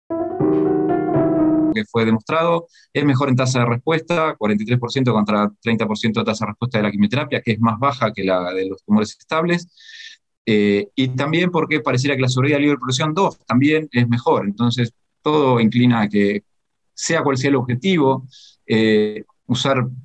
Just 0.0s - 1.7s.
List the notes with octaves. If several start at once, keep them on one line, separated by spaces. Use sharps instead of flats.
E4
F4
F#4
C3 D#3 F#3 G4
F#4
F4
F4
C3 D#3 F#3 E4
D#4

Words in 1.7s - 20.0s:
que fue demostrado, es mejor en tasa de respuesta, 43% contra 30% de tasa de respuesta de la quimioterapia, que es más baja que la de los tumores estables, eh, y también porque pareciera que la sobrevida libre de progresión 2 también es mejor. Entonces, todo inclina a que, sea cual sea el objetivo, eh, usar